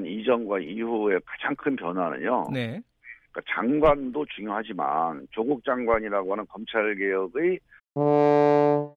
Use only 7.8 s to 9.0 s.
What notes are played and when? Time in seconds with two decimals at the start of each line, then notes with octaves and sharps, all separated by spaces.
7.97 D3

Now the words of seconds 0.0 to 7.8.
이전과 이후의 가장 큰 변화는요. 네, 그러니까 장관도 중요하지만 조국 장관이라고 하는 검찰 개혁의